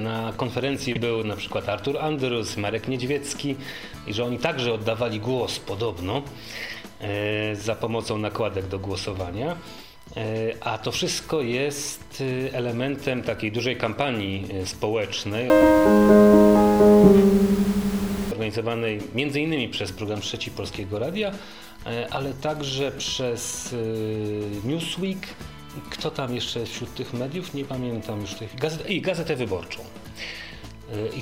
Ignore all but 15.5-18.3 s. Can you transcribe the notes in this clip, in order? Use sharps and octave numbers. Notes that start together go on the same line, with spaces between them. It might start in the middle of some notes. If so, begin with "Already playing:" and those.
Already playing: D#4 C5
D#4
G#3
G#3
D#4
G#4
G#3
G3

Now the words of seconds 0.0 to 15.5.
na konferencji był na przykład Artur Andrus, Marek Niedźwiecki i że oni także oddawali głos podobno e, za pomocą nakładek do głosowania. E, a to wszystko jest e, elementem takiej dużej kampanii e, społecznej,